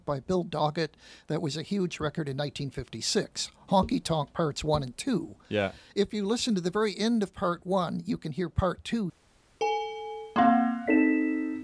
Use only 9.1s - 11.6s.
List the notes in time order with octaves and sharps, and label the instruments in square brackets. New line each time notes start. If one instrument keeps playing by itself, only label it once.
[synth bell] A4 G#5
[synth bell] A#3 C4 [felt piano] F5 F#5 C6
[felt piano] C4 D#4 A4 [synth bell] B6 E7